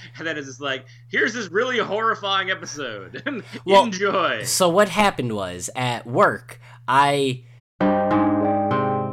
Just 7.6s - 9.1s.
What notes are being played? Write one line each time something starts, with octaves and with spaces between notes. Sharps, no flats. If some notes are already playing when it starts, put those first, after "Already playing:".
G2 G3 D4 G4 C5 D#5 G5
G#2 G#3
G#4 D5 G5
C3 C4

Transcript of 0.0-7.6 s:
and then it's just like here's this really horrifying episode. Well, Enjoy. So what happened was at work, I